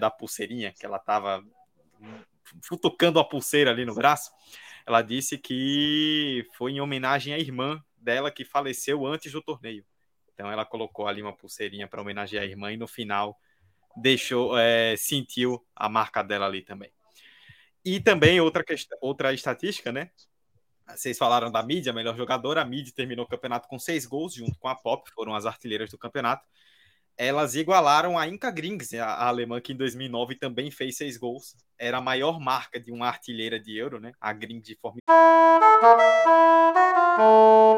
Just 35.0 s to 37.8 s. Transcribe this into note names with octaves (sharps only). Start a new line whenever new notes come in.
E4
A4
A#3
E5
E4
F#4
F4
A3